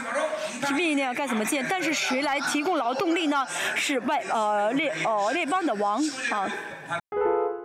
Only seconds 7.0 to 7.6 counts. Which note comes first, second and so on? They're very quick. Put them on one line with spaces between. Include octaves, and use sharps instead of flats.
G#4 B4 A4 F4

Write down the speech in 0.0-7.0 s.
去命令啊该怎么建但是谁来提供劳动力呢是外呃列呃列邦的王啊